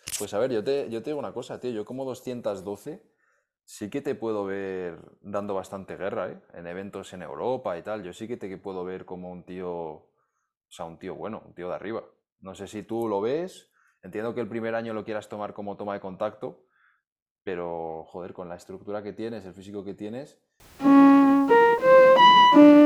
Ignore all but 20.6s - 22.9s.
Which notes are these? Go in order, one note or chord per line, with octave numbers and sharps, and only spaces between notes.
C#4
A#4
C5
B5
D4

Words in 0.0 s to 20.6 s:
Pues a ver, yo te, yo te digo una cosa, tío. Yo como 212 sí que te puedo ver dando bastante guerra, ¿eh? En eventos en Europa y tal. Yo sí que te puedo ver como un tío, o sea, un tío bueno, un tío de arriba. No sé si tú lo ves. Entiendo que el primer año lo quieras tomar como toma de contacto, pero joder, con la estructura que tienes, el físico que tienes,